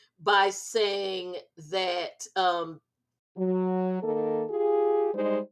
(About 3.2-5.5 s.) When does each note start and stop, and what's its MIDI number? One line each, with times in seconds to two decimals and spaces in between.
3.37 4.01 54
4.03 4.44 51
4.03 4.44 58
4.03 4.44 69
4.50 5.09 65
4.50 5.09 67
4.50 5.09 68
5.14 5.38 55
5.14 5.38 56
5.14 5.38 63
5.14 5.38 72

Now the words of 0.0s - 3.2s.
by saying that um,